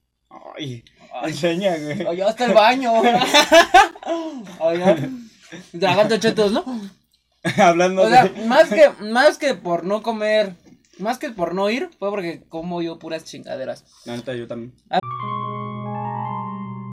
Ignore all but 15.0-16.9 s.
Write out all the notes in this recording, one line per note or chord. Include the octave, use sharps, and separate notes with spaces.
B2 D6
C#6
G#3 C6
C#6
G#3
B2
G#3 G#5
A5
B2 A#5
B5
G3 C6
G3
B2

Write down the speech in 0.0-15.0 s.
Ay, Ay. enseña, güey. Allá hasta el baño. Allá. Tragando chetos, ¿no? Hablando O sea, de. más que, más que por no comer, más que por no ir, fue porque como yo puras chingaderas. La neta, yo también. A